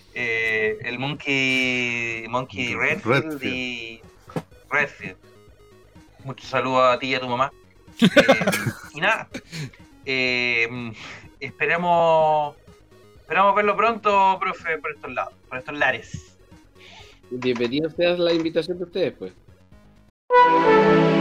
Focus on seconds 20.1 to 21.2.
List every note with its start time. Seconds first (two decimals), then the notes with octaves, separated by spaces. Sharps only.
20.31 E3 G3 C#4 E4 B4
20.66 A4